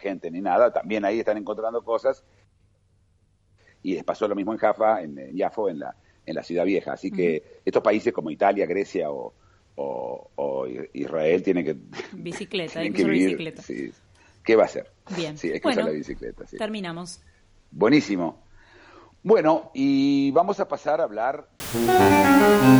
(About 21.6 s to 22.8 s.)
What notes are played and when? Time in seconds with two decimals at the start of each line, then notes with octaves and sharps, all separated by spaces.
21.73 A#2
21.88 F#4
21.99 G2
22.10 D4
22.24 C#4
22.40 G#3
22.61 C3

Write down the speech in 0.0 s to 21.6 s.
gente ni nada, también ahí están encontrando cosas. Y les pasó lo mismo en Jaffa, en, Yafo, en la, en la ciudad vieja. Así que estos países como Italia, Grecia o, o, Israel tiene que... Bicicleta, hay que bicicleta. ¿Qué va a hacer? Bien. Sí, hay que usar la bicicleta. Terminamos. Buenísimo. Bueno, y vamos a pasar a hablar